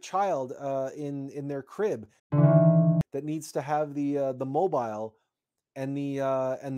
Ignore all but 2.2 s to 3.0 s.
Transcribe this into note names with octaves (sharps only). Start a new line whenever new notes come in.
D3
E3
D#3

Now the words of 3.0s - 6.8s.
that needs to have the uh, the mobile and the uh, and